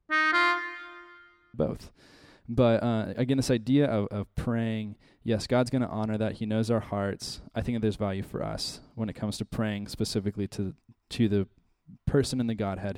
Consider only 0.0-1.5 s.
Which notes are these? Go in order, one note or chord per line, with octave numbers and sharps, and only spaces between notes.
D#4
F4